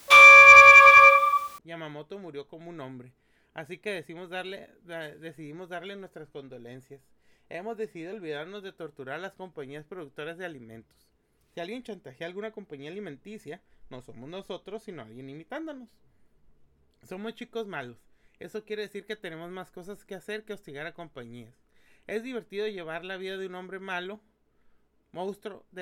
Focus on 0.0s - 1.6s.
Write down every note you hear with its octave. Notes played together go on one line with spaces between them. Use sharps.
C#5 D6 D7